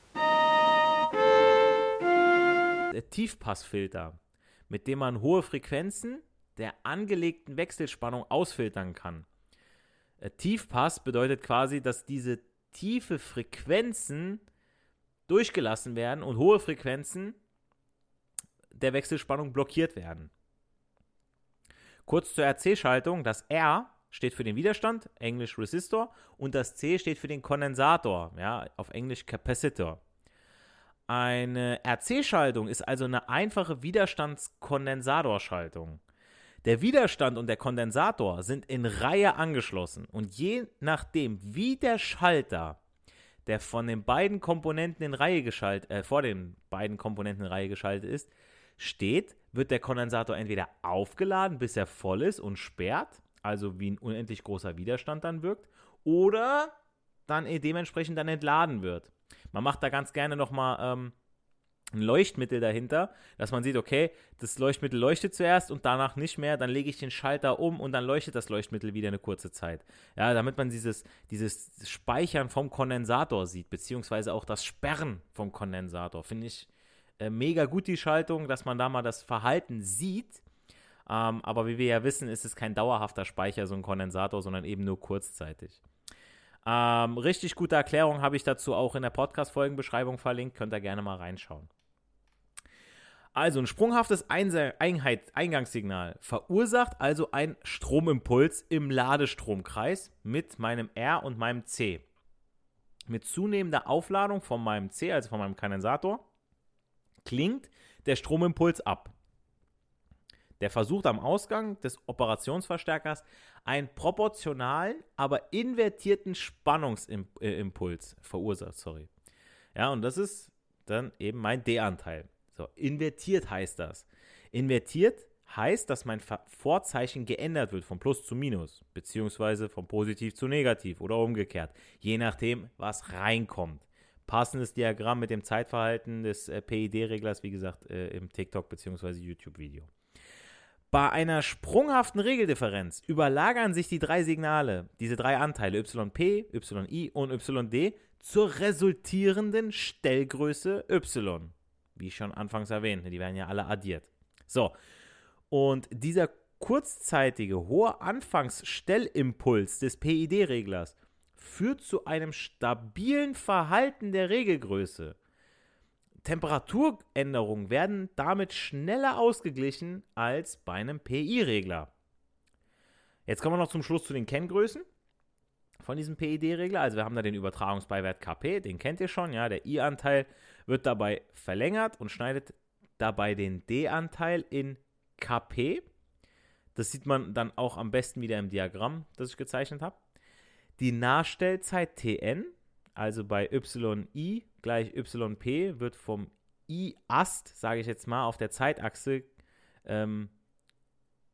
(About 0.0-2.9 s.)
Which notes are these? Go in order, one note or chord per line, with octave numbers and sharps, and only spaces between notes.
D#5 A#5
A4 C5
F4 F5